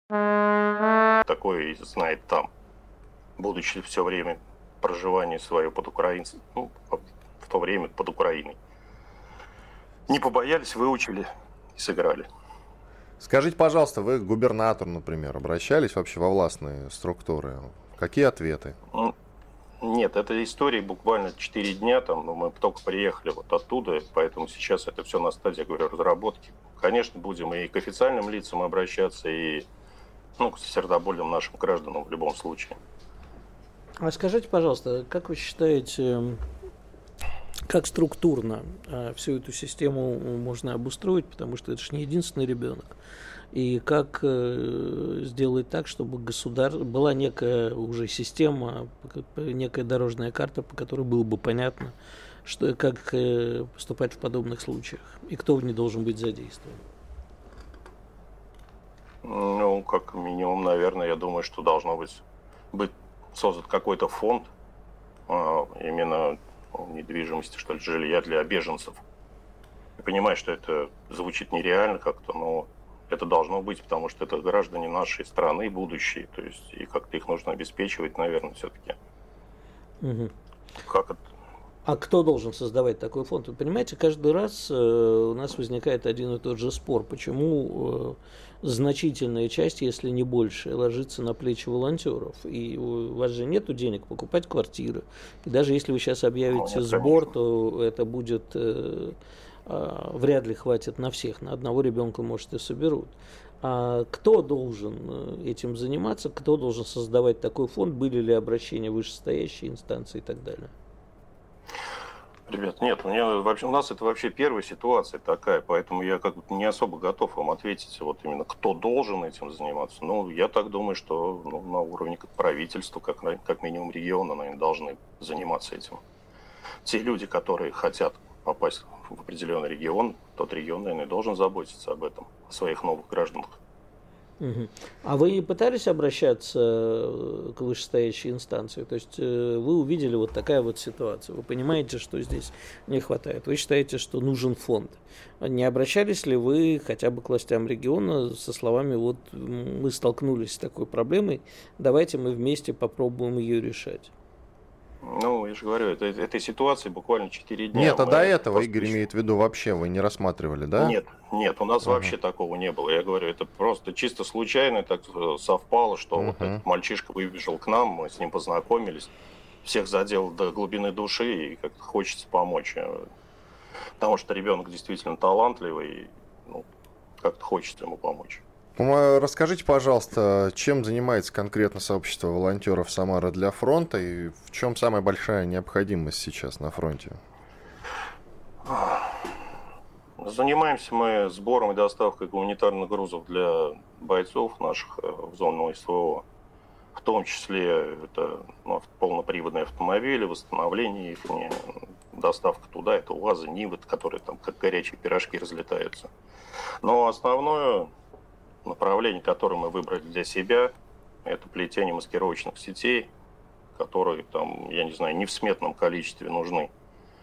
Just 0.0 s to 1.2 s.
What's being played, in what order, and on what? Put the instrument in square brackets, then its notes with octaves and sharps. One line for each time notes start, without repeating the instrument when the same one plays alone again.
[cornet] G#3
A3